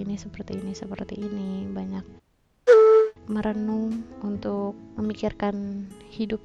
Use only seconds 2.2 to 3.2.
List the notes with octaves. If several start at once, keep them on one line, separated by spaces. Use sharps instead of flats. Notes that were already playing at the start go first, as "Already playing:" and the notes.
B4
A4